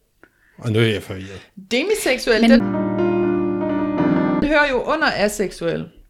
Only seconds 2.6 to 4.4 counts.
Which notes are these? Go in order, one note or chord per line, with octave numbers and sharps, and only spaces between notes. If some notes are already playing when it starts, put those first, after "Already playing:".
Already playing: A#2 G3 D4
D#4
F4
D4
D#4
D4
D#4
F2 D#3 G3 D4
D4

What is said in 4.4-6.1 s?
den hører jo under aseksuel.